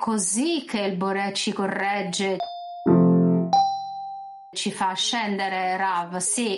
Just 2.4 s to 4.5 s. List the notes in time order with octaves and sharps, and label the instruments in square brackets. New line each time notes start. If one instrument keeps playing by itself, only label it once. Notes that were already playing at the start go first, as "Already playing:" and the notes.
Already playing: [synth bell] F5
[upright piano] C3 F3 A3
[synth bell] G5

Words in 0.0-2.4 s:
così che il Bore ci corregge,